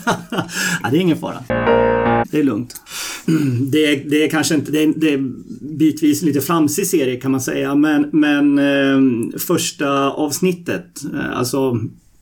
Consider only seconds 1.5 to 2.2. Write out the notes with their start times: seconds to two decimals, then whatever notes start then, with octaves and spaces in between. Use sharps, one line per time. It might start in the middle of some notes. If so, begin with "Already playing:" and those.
Already playing: A#1 G#3
1.67 A#1 A#4
2.06 A#2